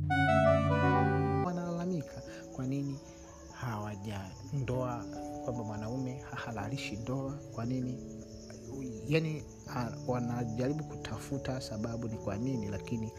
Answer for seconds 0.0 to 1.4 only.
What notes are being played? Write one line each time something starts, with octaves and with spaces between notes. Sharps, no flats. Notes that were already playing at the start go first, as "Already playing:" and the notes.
Already playing: F#2 D3
C#4 F#5
A3 E5
F#2 D5
D3
B4
C#4 F#4
G4
A3
F#2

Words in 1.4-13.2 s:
wanalalamika kwa nini hawaja ndoa kwamba mwanaume hahalalishi ndoa kwa nini yani ha, wanajaribu kutafuta sababu ni kwa nini lakini